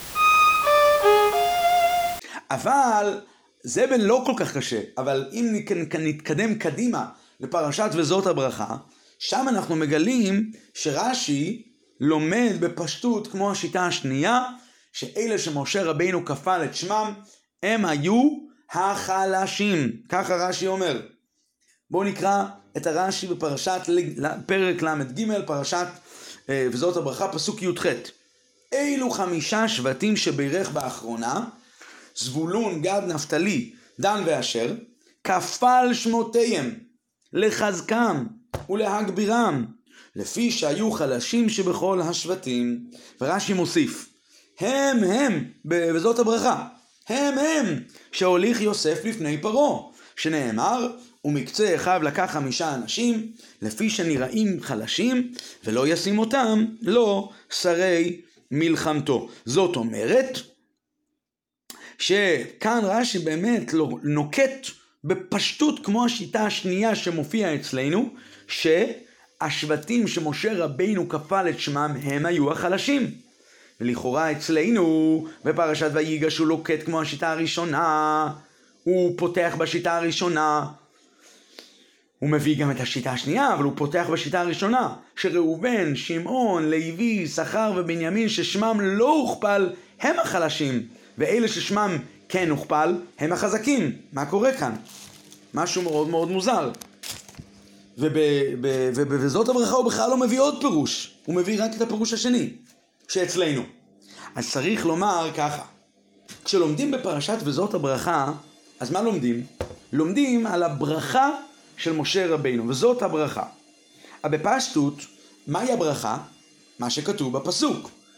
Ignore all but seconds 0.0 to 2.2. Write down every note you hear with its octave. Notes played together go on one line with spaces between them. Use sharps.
D#6
D5
G#4
F5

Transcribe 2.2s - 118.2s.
אבל זה לא כל כך קשה, אבל אם נתקדם קדימה לפרשת וזאת הברכה, שם אנחנו מגלים שרש"י לומד בפשטות כמו השיטה השנייה, שאלה שמשה רבינו כפל את שמם, הם היו החלשים. ככה רש"י אומר. בואו נקרא את הרש"י בפרשת, פרק ל"ג, פרשת אה, וזאת הברכה, פסוק י"ח. אילו חמישה שבטים שבירך באחרונה, זבולון, גד, נפתלי, דן ואשר, כפל שמותיהם, לחזקם ולהגבירם, לפי שהיו חלשים שבכל השבטים. ורש"י מוסיף, הם הם, וזאת הברכה, הם הם שהוליך יוסף לפני פרעה, שנאמר, ומקצה אחיו לקח חמישה אנשים, לפי שנראים חלשים, ולא ישים אותם, לא שרי מלחמתו. זאת אומרת, שכאן רש"י באמת לא, נוקט בפשטות כמו השיטה השנייה שמופיעה אצלנו, שהשבטים שמשה רבינו כפל את שמם הם היו החלשים. ולכאורה אצלנו בפרשת ויגש הוא לוקט כמו השיטה הראשונה, הוא פותח בשיטה הראשונה, הוא מביא גם את השיטה השנייה, אבל הוא פותח בשיטה הראשונה, שראובן, שמעון, לוי, שכר ובנימין ששמם לא הוכפל, הם החלשים, ואלה ששמם כן הוכפל, הם החזקים. מה קורה כאן? משהו מאוד מאוד מוזר. ובזאת הברכה הוא בכלל לא מביא עוד פירוש, הוא מביא רק את הפירוש השני. שאצלנו. אז צריך לומר ככה, כשלומדים בפרשת וזאת הברכה, אז מה לומדים? לומדים על הברכה של משה רבינו, וזאת הברכה. אבל בפשטות, מהי הברכה? מה שכתוב בפסוק.